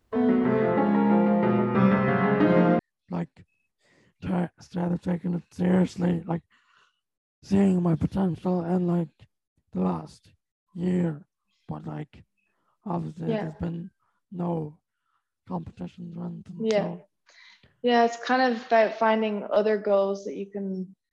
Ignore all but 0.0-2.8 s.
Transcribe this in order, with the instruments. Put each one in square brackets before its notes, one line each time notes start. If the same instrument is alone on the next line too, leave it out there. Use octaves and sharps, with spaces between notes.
[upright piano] A3 [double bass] B3
[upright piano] F#3
[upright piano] C3 [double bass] A3
[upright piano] F3
[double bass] G#3 [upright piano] C#4
[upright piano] A#4
F3
F3
B2
B2
[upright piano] C3 [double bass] G3
[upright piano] C3
[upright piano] C#3 [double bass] F#3
[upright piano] G#3
[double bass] F3 [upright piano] D#4
[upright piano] A#3